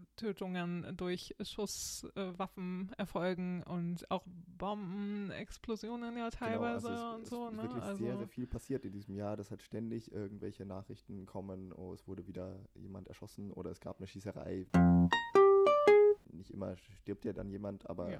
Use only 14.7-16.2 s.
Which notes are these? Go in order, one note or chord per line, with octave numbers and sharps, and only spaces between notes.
F2
A#5
G4
D5
G#4